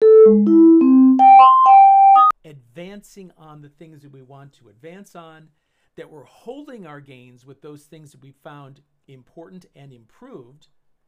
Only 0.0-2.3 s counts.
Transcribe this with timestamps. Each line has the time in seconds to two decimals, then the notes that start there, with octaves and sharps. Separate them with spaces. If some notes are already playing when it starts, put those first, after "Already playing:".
0.02 A4
0.26 G#3
0.47 E4
0.81 C4
1.19 G5
1.39 C6
1.66 G5
2.16 D#6